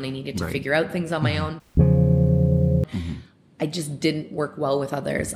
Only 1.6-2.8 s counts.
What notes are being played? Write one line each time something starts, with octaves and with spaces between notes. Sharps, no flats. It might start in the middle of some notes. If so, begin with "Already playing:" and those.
E2 C#3 F3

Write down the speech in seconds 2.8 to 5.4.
Mm-hmm. I just didn't work well with others.